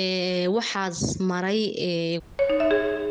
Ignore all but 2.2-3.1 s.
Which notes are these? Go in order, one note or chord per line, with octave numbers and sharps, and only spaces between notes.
C#5
D#4
E5
G#4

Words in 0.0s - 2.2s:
Waxaas maray